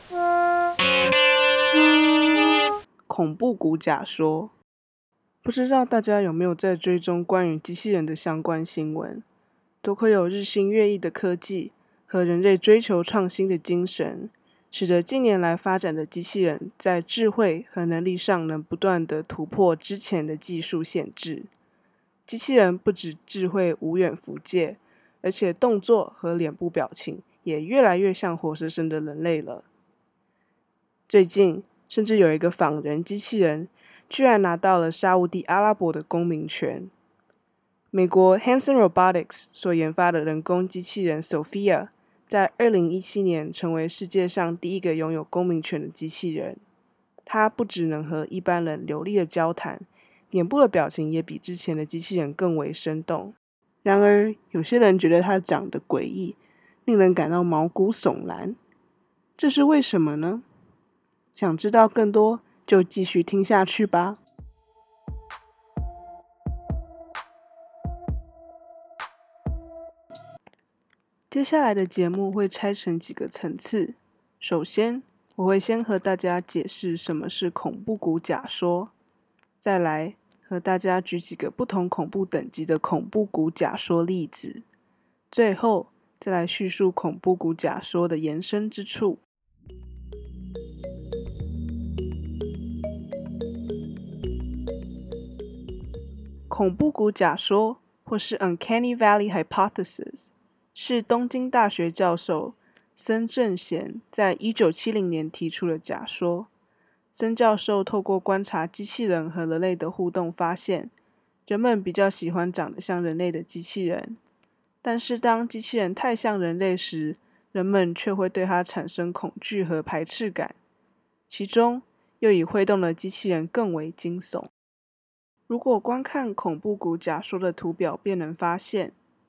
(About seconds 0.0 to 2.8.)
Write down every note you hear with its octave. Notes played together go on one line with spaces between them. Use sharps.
F4
F#3 C#4 C5
D4
D#4
G#4